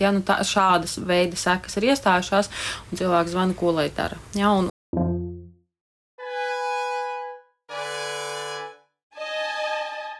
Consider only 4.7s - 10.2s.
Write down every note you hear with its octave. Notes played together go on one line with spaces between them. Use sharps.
F2 F3
B4 G#5
D3 B4 D5 G#5
D#5 G#5 A5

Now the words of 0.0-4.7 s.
Ja, nu, tā, šādas veida sekas ir iestājušās, un cilvēks zvana, ko lai dara. Ja, un,